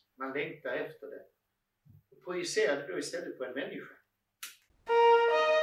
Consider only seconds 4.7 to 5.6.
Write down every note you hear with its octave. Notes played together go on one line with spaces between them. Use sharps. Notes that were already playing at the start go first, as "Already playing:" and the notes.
A#4
D#5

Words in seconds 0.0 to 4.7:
Man längtar efter det. Och projicerar det då istället på en människa.